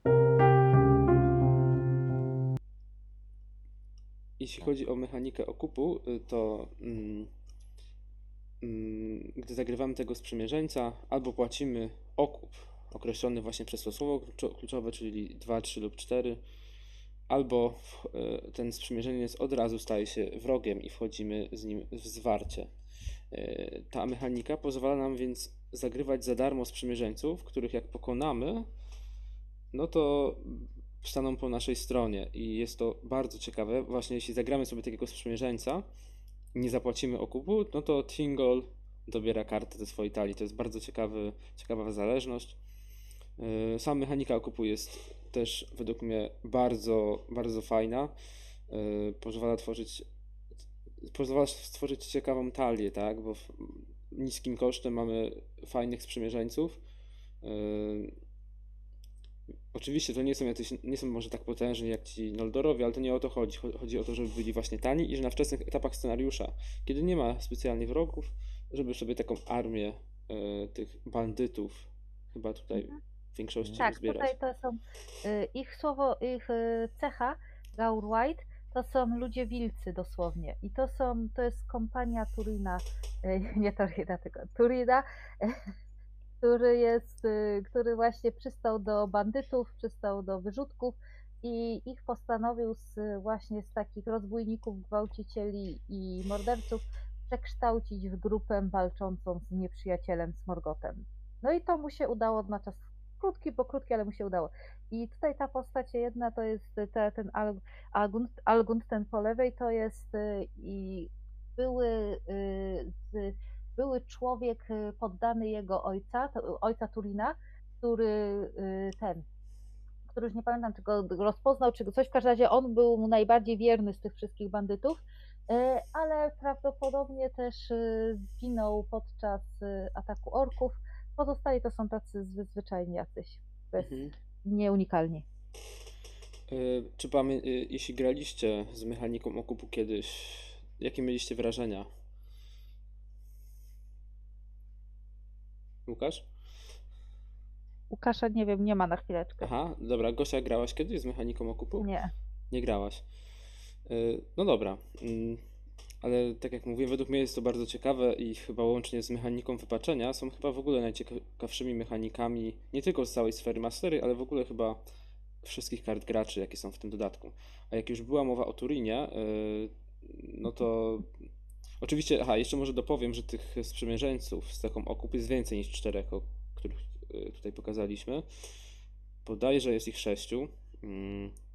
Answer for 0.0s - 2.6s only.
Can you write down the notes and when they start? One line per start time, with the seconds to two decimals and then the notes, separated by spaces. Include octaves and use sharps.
0.05 C3 A#4
0.39 C3 G4
0.73 C#2 G4
1.07 C3 F4
1.41 C3
1.75 C3
2.09 C3